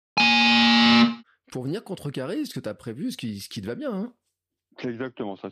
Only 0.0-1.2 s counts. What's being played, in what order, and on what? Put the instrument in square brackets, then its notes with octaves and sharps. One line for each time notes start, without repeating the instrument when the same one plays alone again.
[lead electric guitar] A#3 G#5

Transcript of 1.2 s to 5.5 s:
pour venir contrecarrer ce que t'as prévu, ce qui, ce qui te va bien. Hein. C'est exactement ça.